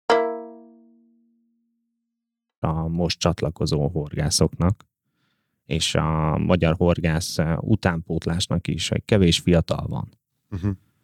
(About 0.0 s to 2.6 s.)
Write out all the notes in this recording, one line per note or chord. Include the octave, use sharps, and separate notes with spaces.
A#3 E4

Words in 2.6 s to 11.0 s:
a most csatlakozó horgászoknak, és a magyar horgász uh, utánpótlásnak is, hogy kevés fiatal van. Uh-huh.